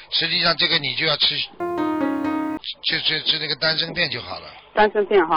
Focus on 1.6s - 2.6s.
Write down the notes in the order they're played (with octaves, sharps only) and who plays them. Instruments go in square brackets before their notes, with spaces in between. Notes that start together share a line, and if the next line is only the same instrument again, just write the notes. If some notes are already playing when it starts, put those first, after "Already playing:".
Already playing: [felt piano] F2 F4
D#4
C#4
D#4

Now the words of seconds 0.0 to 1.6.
实际上这个你就要吃